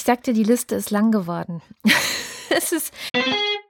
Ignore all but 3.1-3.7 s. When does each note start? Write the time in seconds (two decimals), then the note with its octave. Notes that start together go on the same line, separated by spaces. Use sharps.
3.15 B3
3.20 C5
3.26 C4
3.32 G#4